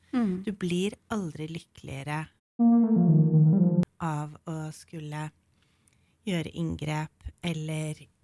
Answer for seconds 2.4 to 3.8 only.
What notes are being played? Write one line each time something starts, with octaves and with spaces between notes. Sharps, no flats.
A#3
A#3
A3
F3
D#3
D#3
D#3
G3
F3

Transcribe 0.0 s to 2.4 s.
Mm. Du blir aldri lykkeligere